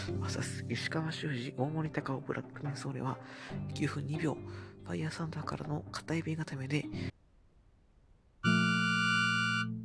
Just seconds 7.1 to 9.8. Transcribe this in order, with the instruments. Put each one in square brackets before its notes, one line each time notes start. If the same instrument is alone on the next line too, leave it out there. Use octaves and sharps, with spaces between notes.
[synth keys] A#2 F3 A3 [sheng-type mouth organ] D6 F6 F#6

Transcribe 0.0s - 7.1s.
マサス、石川修司、大森隆夫、ブラックメンソーレは 9分2秒、ファイヤーサンダーからの片指固めで、